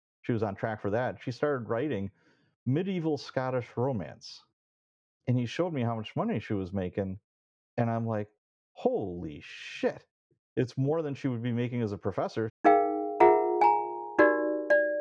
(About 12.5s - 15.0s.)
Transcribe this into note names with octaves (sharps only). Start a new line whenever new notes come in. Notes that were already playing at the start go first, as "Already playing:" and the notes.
D#4 G#4 A#4 F5 G5
F4 G#4 A#4 E5 F#5 A#5
G#5 A#5
D#4 F#4 G4 A#4 D5
D5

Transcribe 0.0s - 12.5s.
She was on track for that. She started writing medieval Scottish romance. And he showed me how much money she was making. And I'm like, holy shit. It's more than she would be making as a professor.